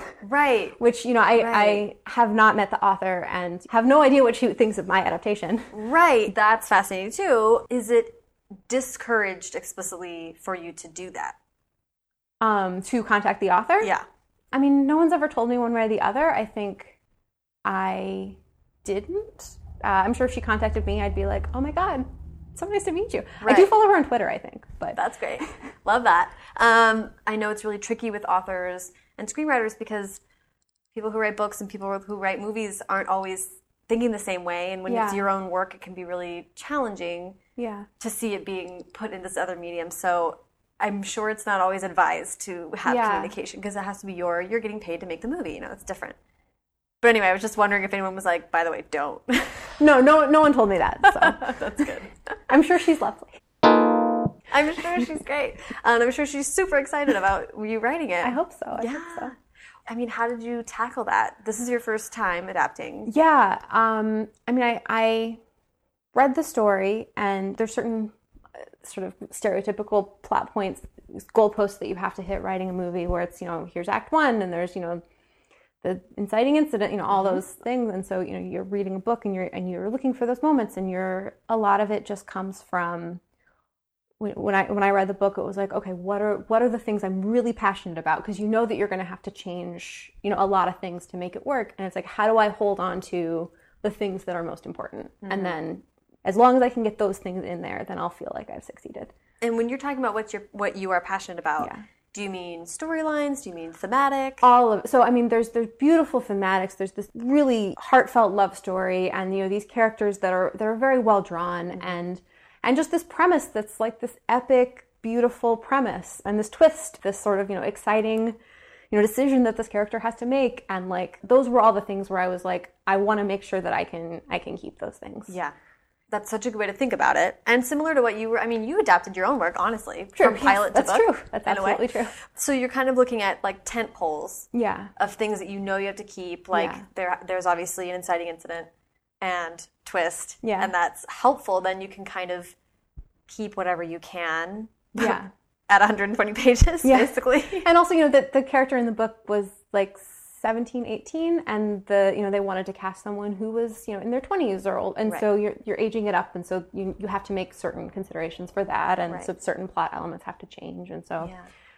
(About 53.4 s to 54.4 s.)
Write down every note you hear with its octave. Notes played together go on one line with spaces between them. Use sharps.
A#3 D#4 F4 A4 B4 G#5